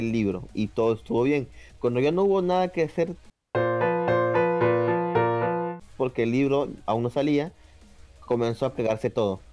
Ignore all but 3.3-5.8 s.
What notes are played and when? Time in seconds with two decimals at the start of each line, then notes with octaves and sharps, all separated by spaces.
3.55 A#2 C5
3.81 F3 B4
4.07 A#2 C5
4.34 F3 B4
4.61 A#2 B4
4.87 F3
5.15 A#2 A#4
5.41 F3 B4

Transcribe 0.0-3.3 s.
el libro, y todo estuvo bien. Cuando ya no hubo nada que hacer